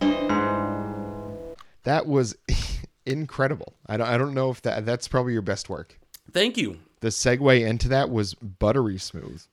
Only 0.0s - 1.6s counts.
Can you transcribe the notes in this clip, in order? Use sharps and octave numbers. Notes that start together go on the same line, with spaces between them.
E3 G3 D4 C5 D#5
G#2 C6